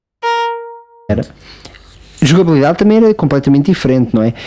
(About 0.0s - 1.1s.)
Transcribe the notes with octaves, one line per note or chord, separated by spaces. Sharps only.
A#4